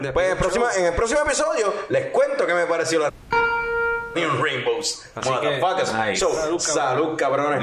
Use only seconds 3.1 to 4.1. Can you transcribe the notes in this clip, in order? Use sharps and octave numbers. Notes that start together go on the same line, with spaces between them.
A#4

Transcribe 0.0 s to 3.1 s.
Después Pues en el, próximo, en el próximo episodio les cuento qué me pareció la